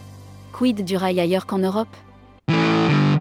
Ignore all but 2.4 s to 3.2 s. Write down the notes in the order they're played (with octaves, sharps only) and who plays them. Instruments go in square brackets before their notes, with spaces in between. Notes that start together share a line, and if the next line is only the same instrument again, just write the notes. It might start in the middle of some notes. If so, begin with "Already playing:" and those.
[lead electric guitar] E3 A3
D3 G3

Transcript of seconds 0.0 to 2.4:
Quid du rail ailleurs qu'en Europe?